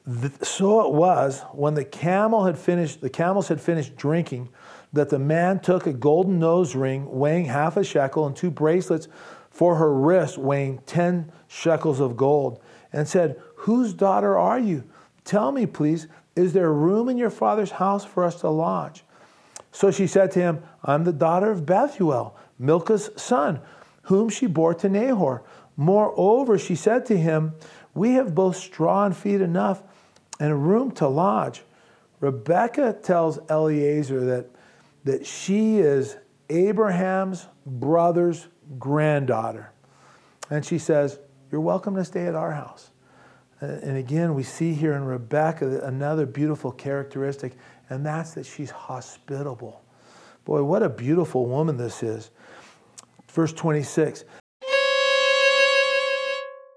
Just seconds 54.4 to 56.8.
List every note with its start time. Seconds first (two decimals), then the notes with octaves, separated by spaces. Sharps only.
54.64 C5 C#5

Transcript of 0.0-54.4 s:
so it was when the camel had finished the camels had finished drinking that the man took a golden nose ring weighing half a shekel and two bracelets for her wrist weighing 10 shekels of gold and said, Whose daughter are you? Tell me, please, is there room in your father's house for us to lodge? So she said to him, I'm the daughter of Bethuel, Milcah's son, whom she bore to Nahor. Moreover, she said to him, We have both straw and feed enough and a room to lodge. Rebecca tells Eliezer that, that she is Abraham's brother's granddaughter. And she says, You're welcome to stay at our house. And again, we see here in Rebecca another beautiful characteristic, and that's that she's hospitable. Boy, what a beautiful woman this is. Verse 26